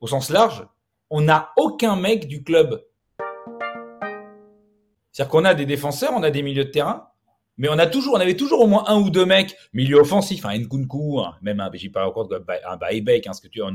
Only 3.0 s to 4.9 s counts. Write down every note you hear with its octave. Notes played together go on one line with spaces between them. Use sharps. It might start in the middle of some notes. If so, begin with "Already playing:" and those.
G4 A#4 D5
A#3
D5 F5
A#3
G#3 D#5 G5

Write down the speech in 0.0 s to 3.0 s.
au sens large, on n'a aucun mec du club.